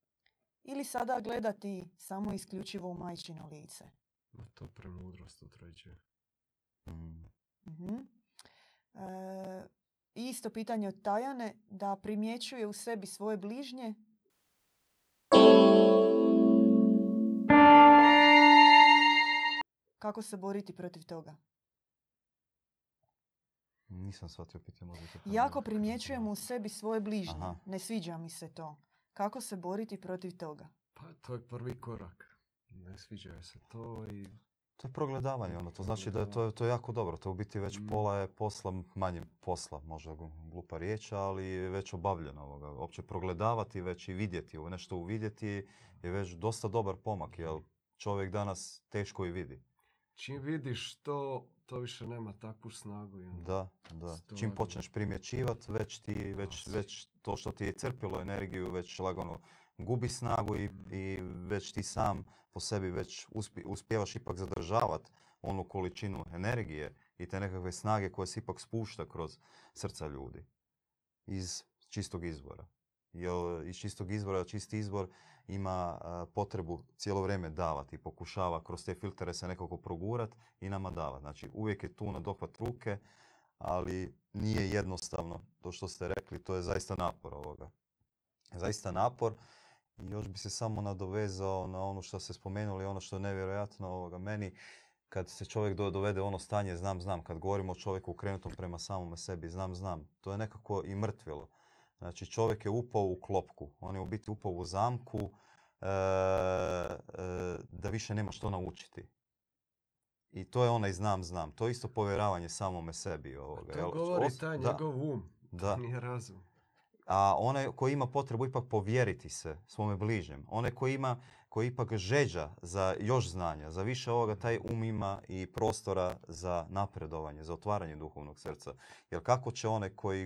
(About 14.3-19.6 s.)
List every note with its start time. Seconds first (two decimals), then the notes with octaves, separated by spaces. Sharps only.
15.32 G3 A3 C4 E4 C#5
17.50 A#3 D4
17.99 A#5 C7